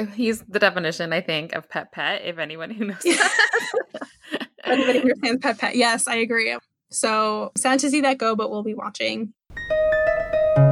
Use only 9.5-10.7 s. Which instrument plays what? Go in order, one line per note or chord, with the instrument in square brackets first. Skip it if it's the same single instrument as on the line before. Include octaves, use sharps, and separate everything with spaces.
[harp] A#6
D#5
A6
E5
E5
D#5
C#3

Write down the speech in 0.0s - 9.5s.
He's the definition, I think, of pet pet, if anyone who knows that. Anybody understands pet pet. Yes, I agree. So sad to see that go, but we'll be watching.